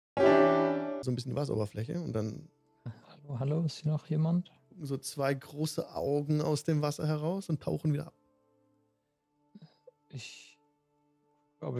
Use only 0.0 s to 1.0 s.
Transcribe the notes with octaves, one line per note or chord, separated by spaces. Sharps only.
E3 C#4 D4 E4 G4